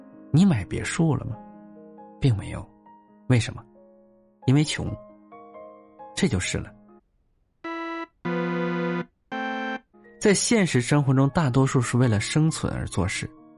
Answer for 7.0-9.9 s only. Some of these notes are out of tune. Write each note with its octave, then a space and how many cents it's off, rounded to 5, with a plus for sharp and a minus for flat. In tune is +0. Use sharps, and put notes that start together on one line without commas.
E4 +15 B5 +0
F3 +0 B3 +0 B4 +15
A3 +10 C4 +0 G5 +0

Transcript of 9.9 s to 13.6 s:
在现实生活中，大多数是为了生存而做事，